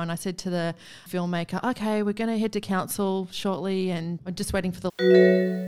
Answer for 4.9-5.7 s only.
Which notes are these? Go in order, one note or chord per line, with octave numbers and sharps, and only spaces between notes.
F#3 F#4 B4
E5
F#3 A4 C#5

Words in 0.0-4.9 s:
And I said to the filmmaker, okay, we're going to head to council shortly, and we're just waiting for the